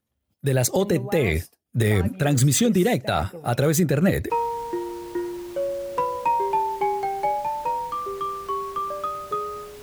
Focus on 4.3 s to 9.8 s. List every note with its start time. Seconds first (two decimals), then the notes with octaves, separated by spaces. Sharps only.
4.31 A#4 A#5
4.73 F4
5.15 F4
5.56 C#5
5.98 B4 B5
6.26 A#5
6.40 G4
6.53 A5
6.81 G4 G#5
7.03 G5
7.23 D5 G#5
7.45 A5
7.65 B4 A#5
7.92 D6
8.06 G4
8.21 D6
8.49 G4 C#6
8.76 D6
8.90 D5
9.04 D#6
9.31 G#4 D#6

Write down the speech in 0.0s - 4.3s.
de las OTT de transmisión directa a través de Internet.